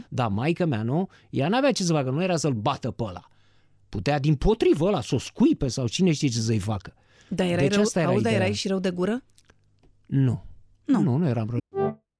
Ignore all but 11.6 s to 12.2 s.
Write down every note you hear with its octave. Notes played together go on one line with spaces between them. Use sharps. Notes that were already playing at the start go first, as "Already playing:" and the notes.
G2 D3 A3 G4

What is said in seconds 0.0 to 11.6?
Uh-huh. Dar maică mea, nu? Ea n-avea ce să facă, nu era să-l bată pe ăla. Putea din potrivă ăla să o scuipe sau cine știe ce să-i facă. Dar erai Deci rău, asta era auzi, dar ideea. erai și rău de gură? Nu. Nu, nu, nu eram rău.